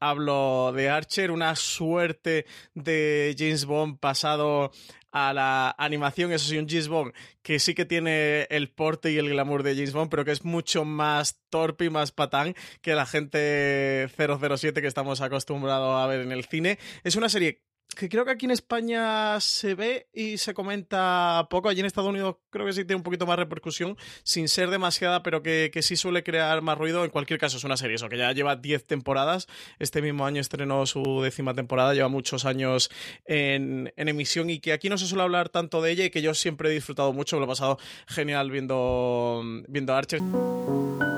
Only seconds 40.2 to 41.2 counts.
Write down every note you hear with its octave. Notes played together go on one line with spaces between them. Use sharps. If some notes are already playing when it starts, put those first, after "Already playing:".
Already playing: F#3
B3
C#3
D4 F#6